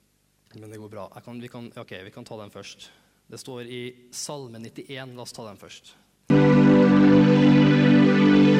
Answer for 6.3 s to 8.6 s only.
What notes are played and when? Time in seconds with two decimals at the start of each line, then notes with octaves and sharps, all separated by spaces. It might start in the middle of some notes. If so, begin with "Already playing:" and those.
Already playing: D3 G3 B3 D4 B4
6.45 B4
8.08 A4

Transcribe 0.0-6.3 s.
Men det går bra. Kan, vi, kan, ok, vi kan ta den først. Det står i Salme 91. La oss ta den først.